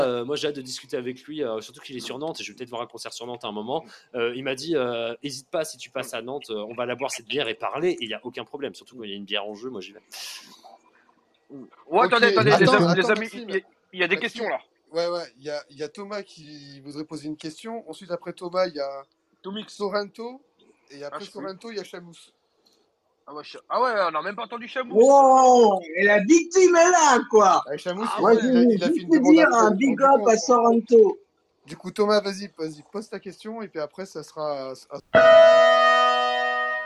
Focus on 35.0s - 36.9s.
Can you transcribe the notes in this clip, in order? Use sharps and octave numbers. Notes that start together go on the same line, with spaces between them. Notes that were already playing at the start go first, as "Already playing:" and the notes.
B3 D#5 E5 F#6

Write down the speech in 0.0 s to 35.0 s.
Euh, moi, j'ai hâte de discuter avec lui, euh, surtout qu'il est sur Nantes et je vais peut-être voir un concert sur Nantes à un moment. Euh, il m'a dit, euh, hésite pas si tu passes à Nantes, on va la boire cette bière et parler. Et il y a aucun problème, surtout quand il y a une bière en jeu. Moi, j'y vais. Ouais, Ok, attendez, attendez, les, attends, les attends, amis, Maxime. il y, y a des Maxime. questions là. Ouais, ouais, il y a, il y a Thomas qui voudrait poser une question. Ensuite, après Thomas, il y a Tomix. Sorrento. Et Ah, après je- Sorrento, il y a Chamous. Ah ouais, ah ouais, on n'a même pas entendu Chamous. Wow, et la victime est là quoi. Avec Chamous, Ah ouais. il a, il a fait une demande dire un Fred. big Donc, du coup, up à Sorrento. Du coup, Thomas, vas-y, vas-y, pose ta question et puis après, ça sera à, à